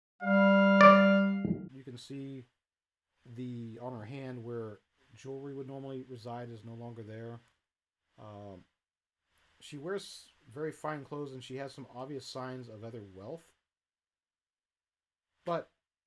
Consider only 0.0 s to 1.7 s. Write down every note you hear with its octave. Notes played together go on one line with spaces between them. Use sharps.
G3 F5
D5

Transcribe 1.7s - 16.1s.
You can see the on her hand where jewelry would normally reside is no longer there. Um, she wears very fine clothes and she has some obvious signs of other wealth. But